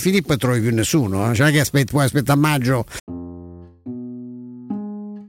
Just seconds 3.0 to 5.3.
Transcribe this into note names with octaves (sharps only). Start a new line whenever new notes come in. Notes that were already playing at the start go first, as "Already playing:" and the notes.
F2
B2
G#3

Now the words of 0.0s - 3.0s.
finire poi trovi più nessuno eh. cioè non è che aspetti, puoi aspettare a maggio